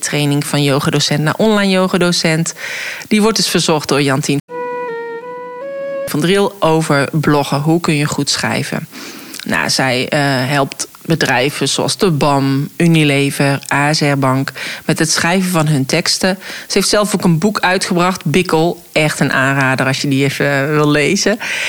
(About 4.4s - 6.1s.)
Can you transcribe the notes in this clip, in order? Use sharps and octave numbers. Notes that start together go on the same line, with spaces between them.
B4
A#4
B4
C#5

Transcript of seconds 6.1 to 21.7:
van Driel over bloggen. Hoe kun je goed schrijven? Nou, zij uh, helpt bedrijven zoals de BAM, Unilever, ASR Bank met het schrijven van hun teksten. Ze heeft zelf ook een boek uitgebracht, Bikkel. Echt een aanrader als je die even wil lezen.